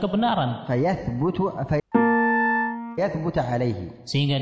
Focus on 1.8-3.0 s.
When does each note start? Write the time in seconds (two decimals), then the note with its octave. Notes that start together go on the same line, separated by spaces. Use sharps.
1.94 A#3 A5